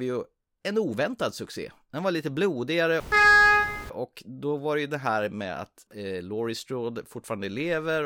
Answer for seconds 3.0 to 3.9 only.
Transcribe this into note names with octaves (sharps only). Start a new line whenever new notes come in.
G#4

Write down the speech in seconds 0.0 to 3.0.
ju en oväntad succé. Den var lite blodigare